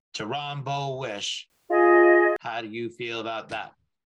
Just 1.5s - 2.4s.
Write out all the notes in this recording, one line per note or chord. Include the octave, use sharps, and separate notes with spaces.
F4 G#4 D#5